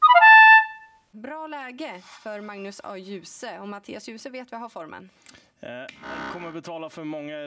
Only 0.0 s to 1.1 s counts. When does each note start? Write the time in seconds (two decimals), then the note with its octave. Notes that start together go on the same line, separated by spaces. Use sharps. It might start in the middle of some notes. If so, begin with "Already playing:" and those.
0.02 D#6
0.08 B5
0.14 F5
0.21 A5